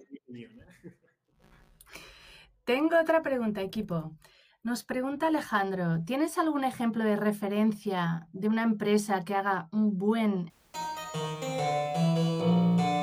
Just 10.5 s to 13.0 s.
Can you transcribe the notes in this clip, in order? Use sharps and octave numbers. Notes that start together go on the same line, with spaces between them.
D#4
D#5
D#3
C4
D3
E3
E3
A#1
D3